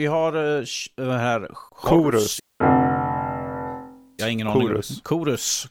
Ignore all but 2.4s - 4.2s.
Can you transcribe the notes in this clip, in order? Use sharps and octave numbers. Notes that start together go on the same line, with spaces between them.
F1 D3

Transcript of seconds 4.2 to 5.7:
Jag har ingen aning. Chorus. Chorus.